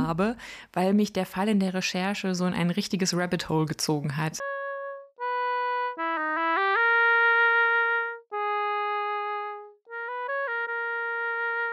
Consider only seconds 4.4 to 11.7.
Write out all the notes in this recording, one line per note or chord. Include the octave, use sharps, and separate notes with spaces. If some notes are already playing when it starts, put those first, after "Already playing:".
Already playing: C#5
B4
E4
D#4
E4
G4
A#4
G#4
A#4
B4
C#5
A#4
A#4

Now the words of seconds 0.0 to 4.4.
habe, weil mich der Fall in der Recherche so in ein richtiges Rabbit Hole gezogen hat.